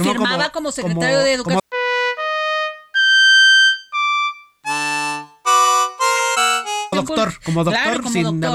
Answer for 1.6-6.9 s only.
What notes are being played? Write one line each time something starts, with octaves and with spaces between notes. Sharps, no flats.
B4
D#5
G6
D6
D3 A5
F#4 B4 D6
A#4 C5 C6
A#3 F#5 E6
G#4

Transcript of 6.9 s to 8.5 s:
como doctor, Pública. como doctor, Claro, como sin doctor.